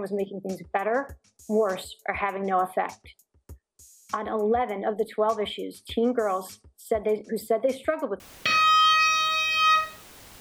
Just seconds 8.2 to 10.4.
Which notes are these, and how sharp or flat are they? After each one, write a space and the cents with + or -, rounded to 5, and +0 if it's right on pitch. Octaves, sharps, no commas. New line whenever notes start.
D#5 +25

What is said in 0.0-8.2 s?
was making things better, worse, or having no effect. On 11 of the 12 issues, teen girls said they, who said they struggled with